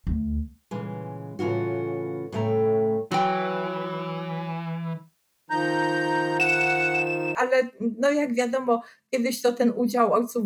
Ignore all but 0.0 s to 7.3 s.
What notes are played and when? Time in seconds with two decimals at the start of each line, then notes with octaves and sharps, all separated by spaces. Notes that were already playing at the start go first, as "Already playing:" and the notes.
0.07 D2
0.71 A#2 C#3 E3 G#3
1.39 A2 C#3 E3 F4 F#4
2.32 A2 C#3 A3 G5 A#5
3.12 E3 F#3 G5
5.50 D#3 F3 D#4 A#5 G6
6.40 F#5 E7